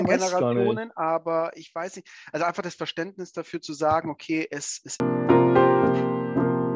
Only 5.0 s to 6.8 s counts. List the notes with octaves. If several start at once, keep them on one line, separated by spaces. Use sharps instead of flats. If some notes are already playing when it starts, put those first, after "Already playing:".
Already playing: C3 F3 A#3 D4
C3 F3 A#3 F4 A#4
G4 C5
C3 F3 A#3
C3 F3 A#3